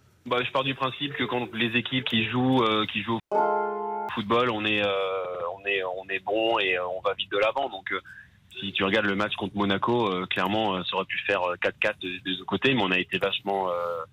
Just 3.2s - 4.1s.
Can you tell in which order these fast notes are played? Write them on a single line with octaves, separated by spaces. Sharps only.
G#3 A4 F4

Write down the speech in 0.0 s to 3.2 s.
Bah, je pars du principe que quand les équipes qui jouent, euh, qui jouent au